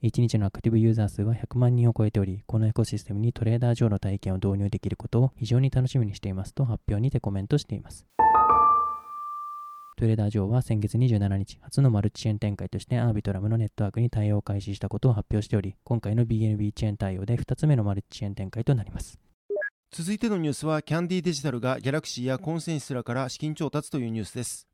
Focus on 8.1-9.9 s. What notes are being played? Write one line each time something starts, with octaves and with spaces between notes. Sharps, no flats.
A5
D#6
D6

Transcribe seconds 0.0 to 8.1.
1日のアクティブユーザー数は100万人を超えており、このエコシステムにトレーダー上の体験を導入できることを非常に楽しみにしていますと発表にてコメントしています。